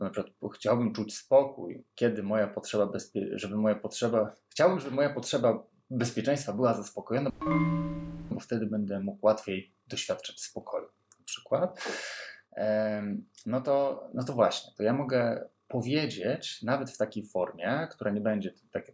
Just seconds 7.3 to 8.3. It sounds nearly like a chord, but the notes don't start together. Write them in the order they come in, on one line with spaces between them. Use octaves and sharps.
D#4 E3 D4